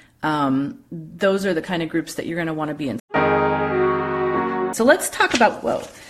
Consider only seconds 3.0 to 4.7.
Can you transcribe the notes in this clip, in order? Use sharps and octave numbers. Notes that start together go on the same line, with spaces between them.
F2 D#3 G#3 D#4 G#4 A#4
F#4
F#3 A#3 C#4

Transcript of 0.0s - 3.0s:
um, those are the kind of groups that you're going to want to be in.